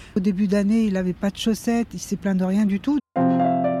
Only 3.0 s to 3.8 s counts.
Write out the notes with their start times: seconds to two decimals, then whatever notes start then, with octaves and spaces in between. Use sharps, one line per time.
3.16 C3 F3 C4 F5
3.40 F5
3.45 E5
3.64 D5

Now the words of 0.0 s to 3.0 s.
Au début d'année, il n'avait pas de chaussettes, il s'est plaint de rien du tout.